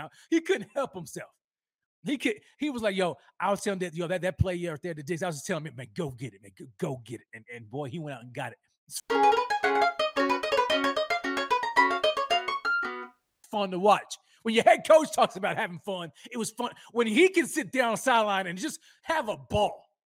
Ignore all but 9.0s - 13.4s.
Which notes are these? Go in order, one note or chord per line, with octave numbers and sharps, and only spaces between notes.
C#4 F4 G#4 A#4
B4
A#4
B4
G#5
C#4 F4 G#4 F#5
F#5
F5
D#5
C#4 F#4 C#5
B4
D#5
C#5
B4
C#4 F#4 D#5
C#5
D#5
F5
C#4 F#4
C#5
B4
A#5
C#4 F#4 B5
F5
D#5
C#5
B3 F#4 F5
C#6
F6
B3 F#4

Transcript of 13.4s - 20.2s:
fun to watch. When your head coach talks about having fun, it was fun. When he can sit down sideline and just have a ball,